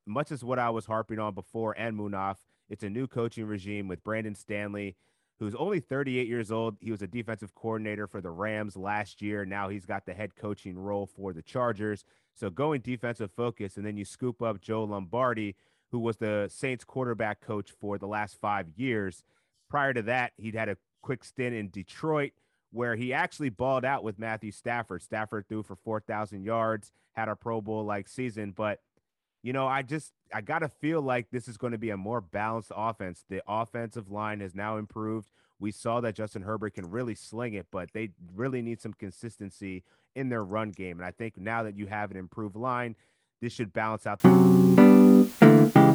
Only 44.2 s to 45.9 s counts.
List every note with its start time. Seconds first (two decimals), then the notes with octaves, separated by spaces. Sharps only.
44.25 F#2 C3 F#3
44.78 G3 B3 D4
45.42 D3 E3 A3 A#3
45.76 C#3 E3 G#3 G4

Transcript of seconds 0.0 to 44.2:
much as what I was harping on before and Munaf, it's a new coaching regime with Brandon Staley, who's only 38 years old. He was a defensive coordinator for the Rams last year. Now he's got the head coaching role for the Chargers. So going defensive focus, and then you scoop up Joe Lombardi, who was the Saints quarterback coach for the last five years. Prior to that, he'd had a quick stint in Detroit where he actually balled out with Matthew Stafford. Stafford threw for 4,000 yards, had a Pro Bowl like season, but you know, I just I got to feel like this is going to be a more balanced offense. The offensive line has now improved. We saw that Justin Herbert can really sling it, but they really need some consistency in their run game. And I think now that you have an improved line, this should balance out